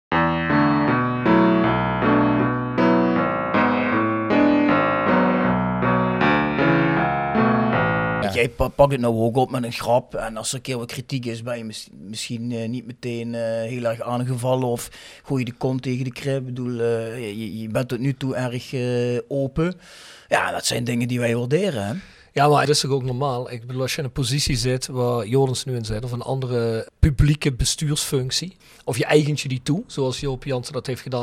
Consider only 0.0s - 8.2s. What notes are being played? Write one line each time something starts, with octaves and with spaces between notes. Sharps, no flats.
E2
D3 A3
B2
F#3 A3 E4
B1
B2 A3 D4
B2
F#3 B3 E4
G#1
G#2 G#3 B3
A2
G#3 B3 D4
G#1
G#2 F#3 B3
B1
B2 F#3
D2
C#3 E3
C#2
B2 A3
A1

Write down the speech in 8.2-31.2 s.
Want jij pa- pakt het nou ook op met een grap. En als er een keer wat kritiek is, ben je mis- misschien eh, niet meteen eh, heel erg aangevallen. Of gooi je de kont tegen de krib. Ik bedoel, eh, je, je bent tot nu toe erg eh, open. Ja, dat zijn dingen die wij waarderen. Hè? Ja, maar het is toch ook normaal. Ik bedoel, als je in een positie zit waar Jordens nu in zit, of een andere publieke bestuursfunctie, of je eigent je die toe, zoals Joop Jansen dat heeft gedaan